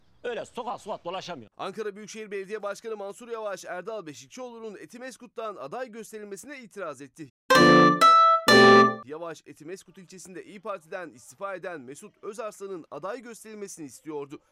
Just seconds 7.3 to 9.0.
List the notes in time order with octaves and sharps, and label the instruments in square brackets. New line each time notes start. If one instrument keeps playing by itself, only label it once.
[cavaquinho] C5
[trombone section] D3 F3 B3 [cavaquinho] D5
[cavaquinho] E5
[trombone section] B2 A3 C4 G4 [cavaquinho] D5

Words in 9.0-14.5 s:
Yavaş, Etimeskut ilçesinde İyi Parti'den istifa eden Mesut Özarslan'ın aday gösterilmesini istiyordu.